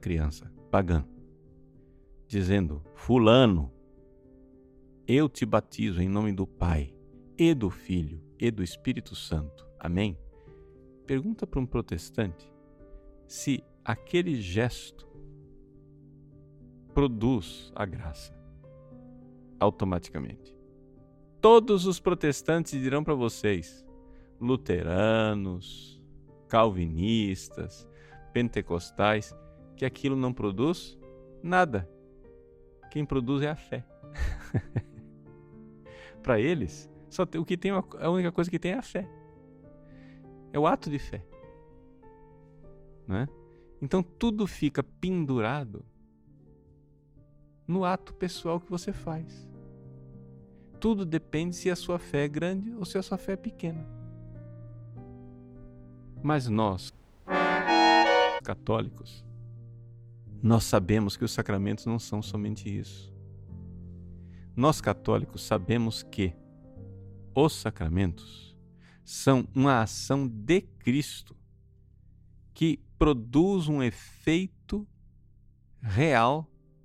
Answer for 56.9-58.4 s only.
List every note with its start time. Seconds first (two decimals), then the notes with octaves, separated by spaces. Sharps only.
57.29 F3 F#3 G#3 A#3 C4 D4
57.65 A#3 E4 F#5 G#5 A#5
58.04 B4 C#5 D5 F#5 A#5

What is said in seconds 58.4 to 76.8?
católicos, nós sabemos que os sacramentos não são somente isso. Nós, católicos, sabemos que os sacramentos são uma ação de Cristo que produz um efeito real